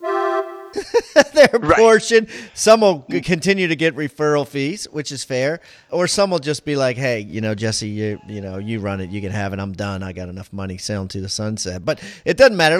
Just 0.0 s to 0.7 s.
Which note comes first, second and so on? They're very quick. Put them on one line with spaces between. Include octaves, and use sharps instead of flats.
F4 E5 G4